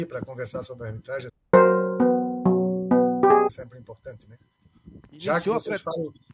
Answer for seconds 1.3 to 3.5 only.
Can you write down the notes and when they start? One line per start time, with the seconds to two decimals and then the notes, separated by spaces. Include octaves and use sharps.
1.53 F#3 A#4 C5
2.00 B3
2.45 F#3
2.91 B3
3.23 G4
3.30 G#4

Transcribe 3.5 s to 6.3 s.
sempre importante, né? Já que, vocês falam,